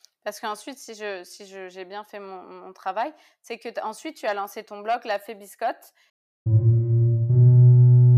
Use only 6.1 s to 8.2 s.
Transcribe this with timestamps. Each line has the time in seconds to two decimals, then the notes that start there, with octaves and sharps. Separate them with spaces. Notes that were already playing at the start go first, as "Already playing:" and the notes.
6.46 A2
6.54 A#2
7.29 B2